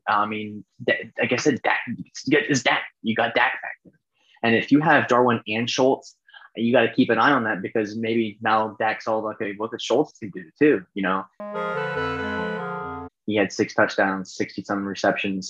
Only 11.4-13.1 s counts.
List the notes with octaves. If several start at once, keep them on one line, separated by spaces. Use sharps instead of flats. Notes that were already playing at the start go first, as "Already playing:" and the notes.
Already playing: G#3
F3 G#4 A#4
D3 A4 B4
F2 A4 B4
G#3 A4 B4
F3
D3 G#4 A#4
F2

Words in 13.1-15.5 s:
he had six touchdowns, 60 some receptions.